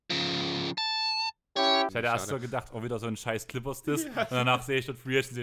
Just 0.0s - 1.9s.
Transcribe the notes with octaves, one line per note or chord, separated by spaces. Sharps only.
C#3 F3
A5
C#4 E4 G4 C#5